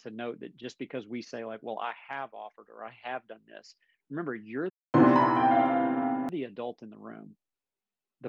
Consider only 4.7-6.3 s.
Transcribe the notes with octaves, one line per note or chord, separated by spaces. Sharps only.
C3 E3 B3 D4 C6
B5
G5
F5